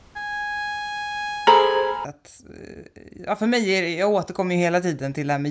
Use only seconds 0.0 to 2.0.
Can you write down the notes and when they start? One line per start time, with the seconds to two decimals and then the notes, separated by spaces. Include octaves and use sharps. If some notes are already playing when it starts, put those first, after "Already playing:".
0.16 G#5
1.47 G#4 A4 C5 A#5 B5 F6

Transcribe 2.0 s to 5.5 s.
Att, eh, ja, för mig är jag återkommer ju hela tiden till det här med